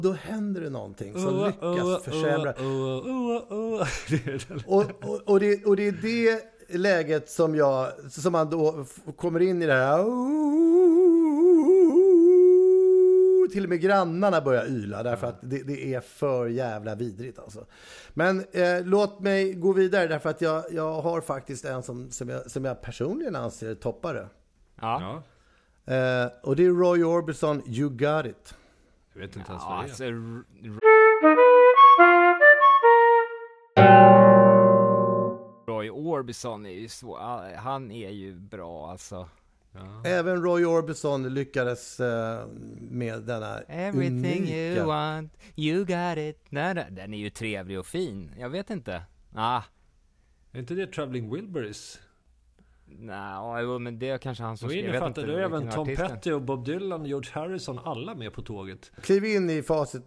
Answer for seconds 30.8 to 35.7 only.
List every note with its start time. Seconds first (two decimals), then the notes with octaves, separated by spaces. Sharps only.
30.83 A4
31.22 D#4
31.36 B4
31.75 C#6
31.98 F4
32.40 D5
32.60 C#6
32.83 A#4
33.77 A#2 F#3 G3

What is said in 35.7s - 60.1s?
Roy Orbison är ju så, han är ju bra alltså. Även Roy Orbison lyckades eh, med denna Everything unika... you want, you got it. Nej, den är ju trevlig och fin. Jag vet inte. Ah, Är inte det Traveling Wilburys? nej, men det är kanske han som Då skrev. Inte det även Tom artisten. Petty och Bob Dylan, George Harrison, alla med på tåget. Kliv in i facit